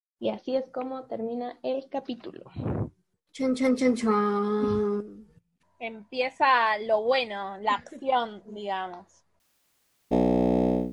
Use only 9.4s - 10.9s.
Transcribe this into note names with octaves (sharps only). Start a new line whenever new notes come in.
B1